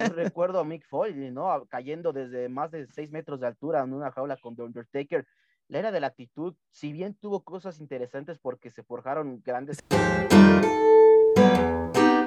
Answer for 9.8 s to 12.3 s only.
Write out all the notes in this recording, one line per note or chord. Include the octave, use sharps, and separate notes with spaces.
D#2 G#2 F3 G4 C5
F2 D#3 G3 A3 F4 A#4
A4
G#2 F#3 G3 A#3 B3 B4
E2
B3 C4 D#4 G4